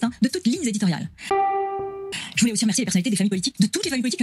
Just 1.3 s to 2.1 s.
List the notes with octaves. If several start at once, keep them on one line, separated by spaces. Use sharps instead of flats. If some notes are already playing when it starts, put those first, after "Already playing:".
G4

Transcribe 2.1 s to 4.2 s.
Je voulais aussi remercier les personnalités des familles politiques, de toutes les familles politiques qui